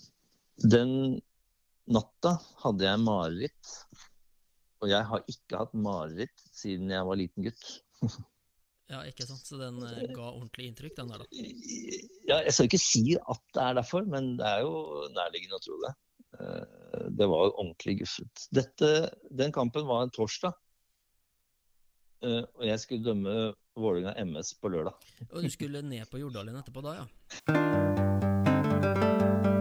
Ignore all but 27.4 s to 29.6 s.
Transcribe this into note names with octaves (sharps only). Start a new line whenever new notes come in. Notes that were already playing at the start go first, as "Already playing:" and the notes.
D#3
D4 F4
G2
G2
G2
D3 C4 D#4
A3
G2
G3
G3
A3
G2
G3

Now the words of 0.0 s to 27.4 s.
den natta hadde jeg mareritt. Og jeg har ikke hatt mareritt siden jeg var liten gutt. Ja, ikke sant. Så den eh, ga ordentlig inntrykk, den der, da. Ja, jeg skal ikke si at det er derfor, men det er jo nærliggende å tro det. Eh, Det var ordentlig guffet. Dette, den kampen var en torsdag. Eh, Og jeg skulle dømme Vålerenga MS på lørdag. Og du skulle ned på Jordalen etterpå da, ja?